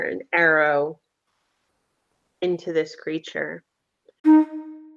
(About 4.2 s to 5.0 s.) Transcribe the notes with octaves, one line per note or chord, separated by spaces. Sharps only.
D#4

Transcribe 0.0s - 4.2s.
an arrow into this creature.